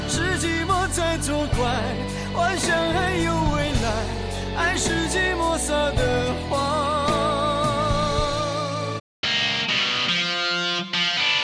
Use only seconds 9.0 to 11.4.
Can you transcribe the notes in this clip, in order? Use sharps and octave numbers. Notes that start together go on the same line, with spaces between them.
C#2 A#3
B2 G3
F3
F3
B3 D4